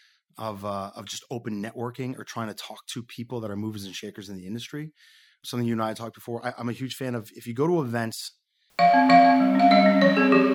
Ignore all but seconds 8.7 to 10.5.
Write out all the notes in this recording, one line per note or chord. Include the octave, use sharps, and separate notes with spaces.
F3 F5
C4
F3 F5
C4
G3
C#4 F5
G3 D#5
C#4
F3 C#5
C4 G#4
F3 G4